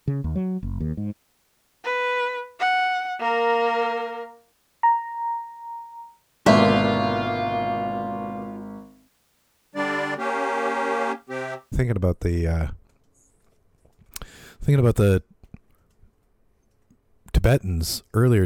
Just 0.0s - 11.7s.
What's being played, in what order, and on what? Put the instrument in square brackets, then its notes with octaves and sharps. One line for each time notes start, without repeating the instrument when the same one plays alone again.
[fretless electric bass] C#3
D#2
F#3
F#1
D#2
G#2
[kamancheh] B4
F#5
A#3 A#4
[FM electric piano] A#5
[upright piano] G#1 [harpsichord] B2 D3 A#3 [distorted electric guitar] F4 [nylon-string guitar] E5
[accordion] D3 G3 D4 D5
A#3 C#4 G4
C3 C4 G4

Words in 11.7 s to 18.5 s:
thinking about the uh, thinking about the Tibetans earlier